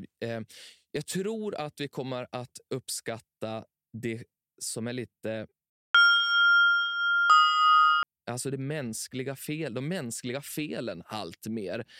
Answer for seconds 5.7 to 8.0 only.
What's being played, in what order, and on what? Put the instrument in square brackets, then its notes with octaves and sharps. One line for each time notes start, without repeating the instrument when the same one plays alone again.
[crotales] F6
D#6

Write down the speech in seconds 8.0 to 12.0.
Alltså det mänskliga fel, de mänskliga felen allt mer.